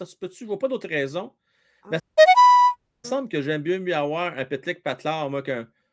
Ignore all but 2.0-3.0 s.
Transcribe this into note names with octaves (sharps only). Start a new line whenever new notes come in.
D#5
F#5
B5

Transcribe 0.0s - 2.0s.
Ça se peut-tu? Je vois pas d'autre raison. Il me Ah.